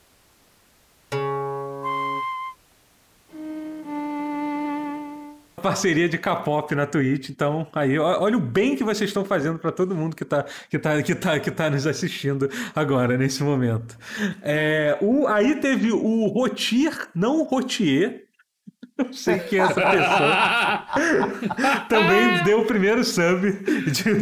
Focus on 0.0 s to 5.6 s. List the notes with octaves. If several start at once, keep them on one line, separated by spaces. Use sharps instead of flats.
C#3
C6
D#4
D4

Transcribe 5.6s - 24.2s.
parceria de K-pop na Twitch. Então, aí, olha o bem que vocês estão fazendo para todo mundo que tá, que, tá, que, tá, que tá nos assistindo agora, nesse momento. É, o, aí teve o Rotier, não o Rotier, não sei quem é essa pessoa. Também deu o primeiro sub de,